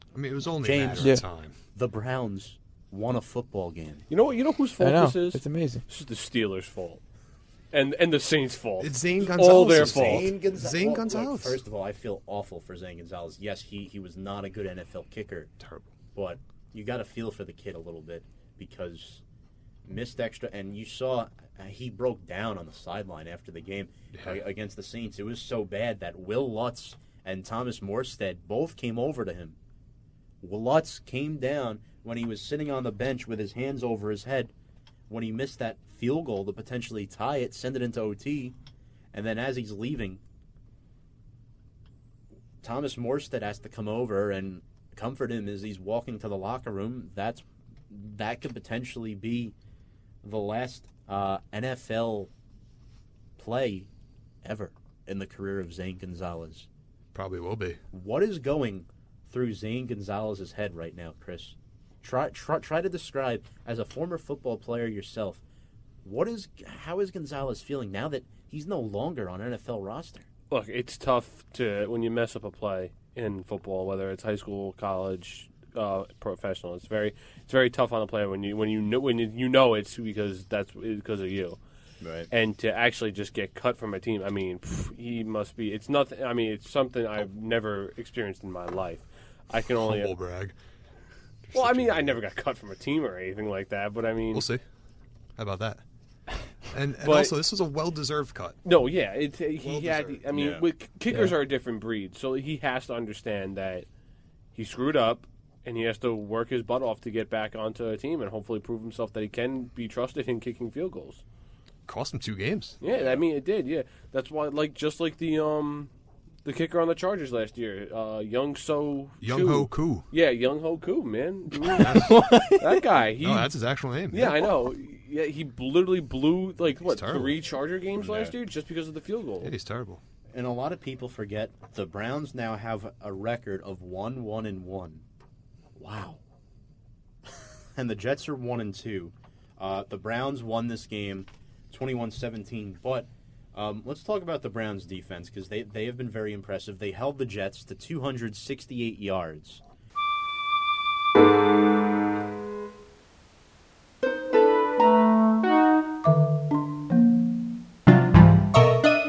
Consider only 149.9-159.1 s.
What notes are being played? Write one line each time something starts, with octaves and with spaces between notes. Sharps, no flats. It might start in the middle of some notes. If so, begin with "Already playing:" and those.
D6
G#2 G#3 A4 B4
D#4 C5
D4 E4 A4 B4
A3 A#5
D#4 F#4
D3 D#3 E5 D6
D4 C6
F3 A#3
C3 F3 F#3 D4 F4
C2 G#2 E3 F3 G3
B2 A4 A#4 D#5 E5 C#6
D4 D#5 E5 D#7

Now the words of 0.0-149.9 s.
I mean, it was only James. a matter Yeah. of time. The Browns won a football game. You know what? You know whose fault know. this is? It's amazing. This is the Steelers' fault, and and the Saints' fault. It's Zane Gonzalez. all Gonzalez. their fault. Zane, Gonza- Zane well, look, Gonzalez. first of all, I feel awful for Zane Gonzalez. Yes, he, he was not a good NFL kicker, Terrible. but you got to feel for the kid a little bit because missed extra, and you saw uh, he broke down on the sideline after the game Yeah. against the Saints. It was so bad that Will Lutz and Thomas Morstead both came over to him. Lutz came down when he was sitting on the bench with his hands over his head when he missed that field goal to potentially tie it, send it into OT, and then as he's leaving, Thomas Morstead has to come over and comfort him as he's walking to the locker room. That's that could potentially be the last uh, NFL play ever in the career of Zane Gonzalez. Probably will be. What is going through Zane Gonzalez's head right now, Chris? Try, try try to describe as a former football player yourself. What is how is Gonzalez feeling now that he's no longer on NFL roster? Look, it's tough to when you mess up a play in football, whether it's high school, college, uh, professional. It's very it's very tough on the player when you when you know when you, know it's because that's because of you. Right. and to actually just get cut from a team. I mean, pff, he must be. It's nothing. I mean, it's something I've never experienced in my life. I can only. Humble brag. well, I mean, I never got cut from a team or anything like that. But I mean, We'll see. How about that? And, and But- also, this was a well-deserved cut. no, yeah, it, he had. I mean, Yeah. with kickers Yeah. are a different breed, so he has to understand that he screwed up. And he has to work his butt off to get back onto a team and hopefully prove himself that he can be trusted in kicking field goals. cost him two games. Yeah, I mean it did. Yeah, that's why. Like just like the um, the kicker on the Chargers last year, uh, Young So Young Choo. Ho Koo. Yeah, Young Ho Koo, man. that guy. He, No, that's his actual name. yeah, I know. Yeah, he literally blew like what terrible. three Charger games last Yeah. year just because of the field goal. Yeah, he's terrible. And a lot of people forget the Browns now have a record of one, one, and one. Wow. and the Jets are one and two. Uh, the Browns won this game 21-17, but um, let's talk about the Browns defense because they, they have been very impressive. They held the Jets to 268 yards,